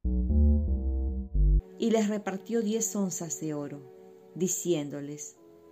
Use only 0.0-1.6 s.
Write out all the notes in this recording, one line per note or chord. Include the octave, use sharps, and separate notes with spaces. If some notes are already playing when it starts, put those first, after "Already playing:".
B1
D2
C2
G1